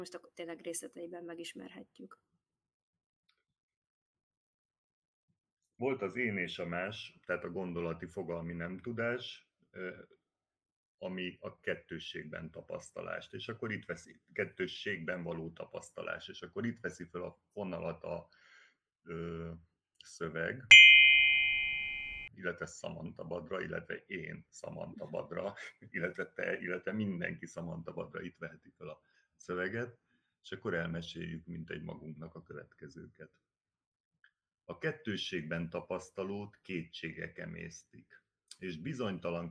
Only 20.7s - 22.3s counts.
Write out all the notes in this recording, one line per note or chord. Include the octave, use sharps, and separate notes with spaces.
C7 D7 D#7 F#7 G7